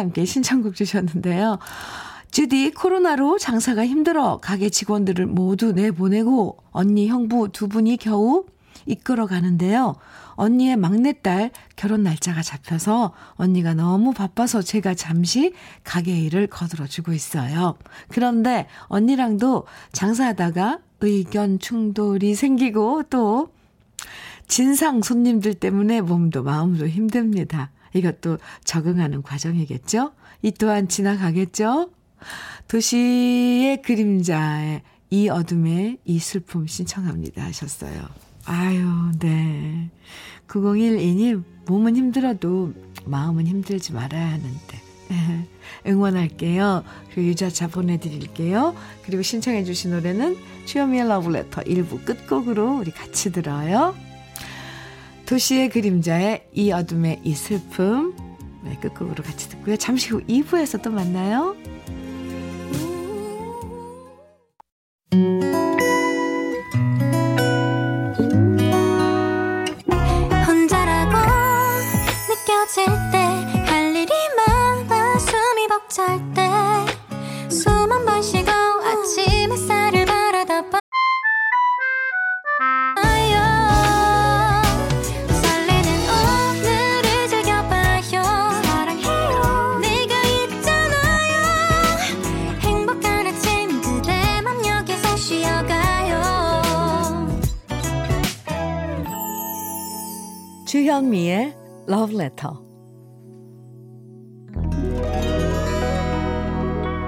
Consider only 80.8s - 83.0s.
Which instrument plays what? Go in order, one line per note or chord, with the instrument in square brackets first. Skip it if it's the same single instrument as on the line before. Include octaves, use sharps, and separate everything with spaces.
[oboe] C6
A5
B5
C5
F#5
D5
C4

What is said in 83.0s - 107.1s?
Letter.